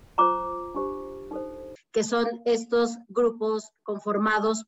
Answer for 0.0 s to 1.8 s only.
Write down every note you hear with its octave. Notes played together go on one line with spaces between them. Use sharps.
F4 C5 A#5 D6
D4 G4 C5
D#4 A4 C5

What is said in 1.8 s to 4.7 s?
que son estos grupos conformados